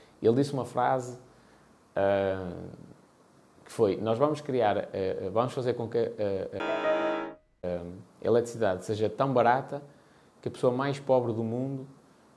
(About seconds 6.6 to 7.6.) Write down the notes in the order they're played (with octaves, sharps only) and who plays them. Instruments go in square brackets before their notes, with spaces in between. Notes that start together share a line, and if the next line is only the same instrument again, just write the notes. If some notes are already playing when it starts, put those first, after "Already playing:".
Already playing: [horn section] D#3 G#3 C#4 E4
[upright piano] E5
D#5
D#5